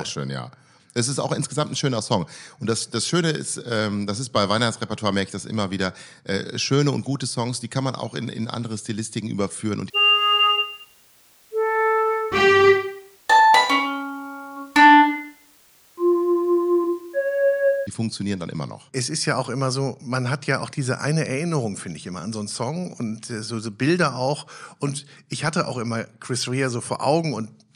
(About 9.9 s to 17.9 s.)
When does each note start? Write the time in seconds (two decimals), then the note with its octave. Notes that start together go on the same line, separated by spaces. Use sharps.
9.93 G#4 F7
11.53 A4
12.33 G4
13.29 A5
13.54 B5
13.69 C#4
14.76 D4
16.00 F4
17.15 C#5